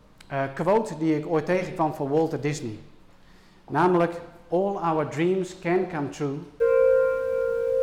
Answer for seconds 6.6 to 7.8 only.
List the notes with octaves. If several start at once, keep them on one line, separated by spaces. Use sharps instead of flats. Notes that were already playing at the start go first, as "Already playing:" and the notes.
Already playing: A#4 C5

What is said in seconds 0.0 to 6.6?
uh, quote die ik ooit tegenkwam van Walter Disney. Namelijk, all our dreams can come true